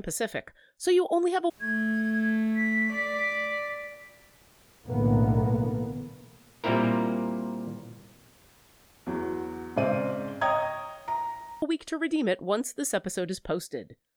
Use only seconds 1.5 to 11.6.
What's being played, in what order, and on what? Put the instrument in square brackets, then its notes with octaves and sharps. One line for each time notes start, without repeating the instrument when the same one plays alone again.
[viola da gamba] A3 [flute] G#6
[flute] B6
[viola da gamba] D5
[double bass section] B1 A2 D3 E3 A#3 B3
[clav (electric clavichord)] A#2 G3 A#3 C4 E4 A#4
[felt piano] E2 F#3
G#2 C#3 C4 D5 D#7
C#5 D#5 G5 A#5 D#6 G#6
A#5